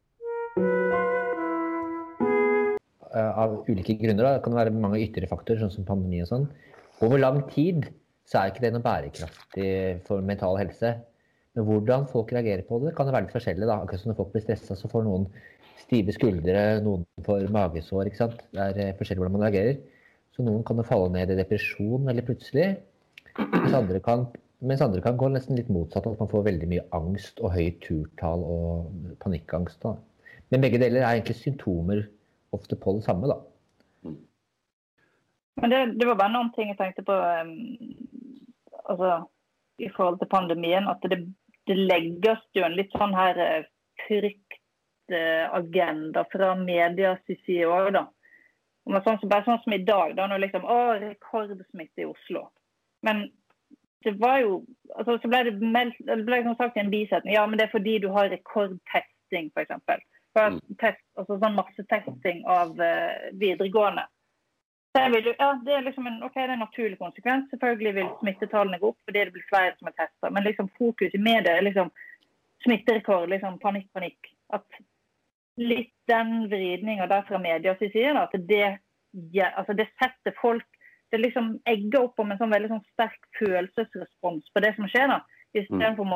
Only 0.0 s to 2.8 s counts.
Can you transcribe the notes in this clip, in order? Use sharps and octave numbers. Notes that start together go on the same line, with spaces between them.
A#4
F#3 B4
F5 C6
E4
B3 G#4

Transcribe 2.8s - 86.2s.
uh, av ulike grunner, da. det kan være mange ytre faktorer, sånn som pandemi og sånn. Over lang tid så er ikke det noe bærekraftig for mental helse. Men hvordan folk reagerer på det, kan det være litt forskjellig. da. Akkurat som når folk blir stressa, så får noen stive skuldre, noen får magesår. ikke sant? Det er uh, forskjellig hvordan man reagerer. Så noen kan jo falle ned i depresjon veldig plutselig. Mens andre, kan, mens andre kan gå nesten litt motsatt, at man får veldig mye angst og høyt turtall og panikkangst. Da. Men begge deler er egentlig symptomer ofte på det samme, da. Men det, det var bare noen ting jeg tenkte på um, altså, i forhold til pandemien. At det, det legges jo en litt sånn her eh, fryktagenda fra medias side òg, da. Sånn, bare sånn som i dag, da når liksom Å, rekordsmitte i Oslo. Men det var jo altså, Så ble det, meldt, det ble sagt i en bisetning ja, men det er fordi du har rekordtesting, f.eks. Mm. Test, altså sånn massetesting av uh, videregående. Vil, ja, Det er liksom en, ok, det er en naturlig konsekvens. Selvfølgelig vil smittetallene gå opp fordi det blir flere som er testa. Men liksom fokus i media er liksom smitterekord, liksom panikk, panikk. At litt den vridninga der fra medias side, at det ja, altså det setter folk Det liksom egger opp om en sånn veldig sånn sterk følelsesrespons på det som skjer. da, Istedenfor mm.